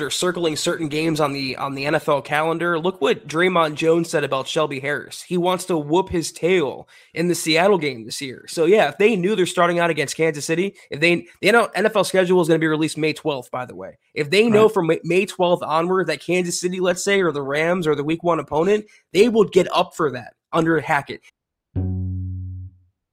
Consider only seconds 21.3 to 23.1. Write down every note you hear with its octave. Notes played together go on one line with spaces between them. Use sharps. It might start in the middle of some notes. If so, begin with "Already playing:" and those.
F#2 C#4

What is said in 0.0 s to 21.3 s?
are circling certain games on the on the NFL calendar, look what Dre'Mont Jones said about Shelby Harris. He wants to whoop his tail in the Seattle game this year. So yeah, if they knew they're starting out against Kansas City, if they the NFL schedule is going to be released May 12th, by the way. If they know right. from May 12th onward that Kansas City, let's say, or the Rams or the Week One opponent, they would get up for that under Hackett.